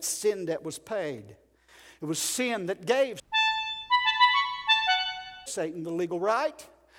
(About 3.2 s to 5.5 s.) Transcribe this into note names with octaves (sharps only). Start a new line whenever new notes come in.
A5
B5
A5
B5
C#6
A5
F#5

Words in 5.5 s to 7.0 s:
Satan the legal right